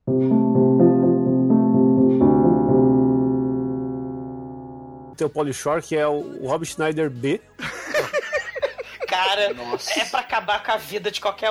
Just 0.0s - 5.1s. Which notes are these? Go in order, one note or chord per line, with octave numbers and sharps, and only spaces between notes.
C3
A3
C3
F3
F3
C3
A3
C3
C3
D2
F3
C3